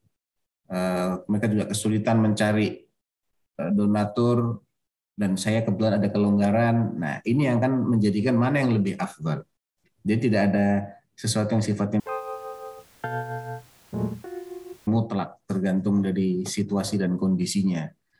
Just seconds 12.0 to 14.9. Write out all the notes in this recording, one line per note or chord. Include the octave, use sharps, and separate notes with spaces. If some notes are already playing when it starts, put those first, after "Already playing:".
A4 C5 G5 D#6
B2 A4 F5 A5 G6
E2 A#2 F#3 G#3 A3
F4 F#4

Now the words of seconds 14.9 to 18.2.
mutlak tergantung dari situasi dan kondisinya.